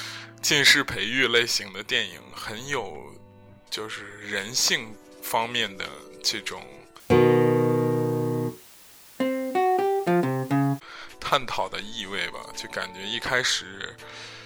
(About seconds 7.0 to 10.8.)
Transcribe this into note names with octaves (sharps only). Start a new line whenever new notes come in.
B2 D#3
C4
F#4
G4
F3
C3
C#3